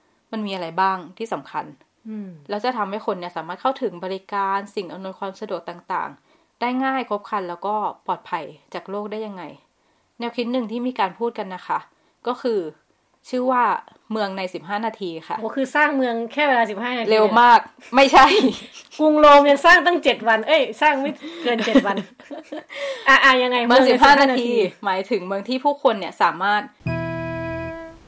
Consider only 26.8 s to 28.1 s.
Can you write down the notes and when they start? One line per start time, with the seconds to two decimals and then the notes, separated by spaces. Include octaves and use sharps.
26.86 E2 B2 E4 D#7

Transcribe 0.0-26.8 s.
มันมีอะไรบ้างที่สำคัญอืมแล้วจะทำให้คนเนี่ยสามารถเข้าถึงบริการสิ่งอำนวยความสะดวกต่างๆ ได้ง่ายครบครันแล้วก็ปลอดภัยจากโรคได้ยังไงแนวคิดหนึ่งที่มีการพูดกันนะคะก็คือชื่อว่า เมืองใน 15 นาทีค่ะโอ้คือสร้างเมืองแค่เวลาสิบห้านาทีเร็วมาก ไม่ใช่กรุงโรมยังสร้างตั้งเจ็ดวัน เอ้ย สร้างไม่เกินเจ็ดวันอะอะยังไงเมืองในสิบห้านาทีหมายถึงเมืองที่ผู้คนเนี่ยสามารถ